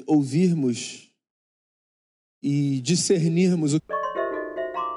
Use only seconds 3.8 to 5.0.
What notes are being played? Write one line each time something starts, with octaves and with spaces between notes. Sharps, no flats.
A4 D5 D#5 C#6
C#5 C6
F4 G4 A#4 C5 D#5 E5
D#4 F#4 A4 D#5
F#4 C5 E5
F5 A#5 C6 D6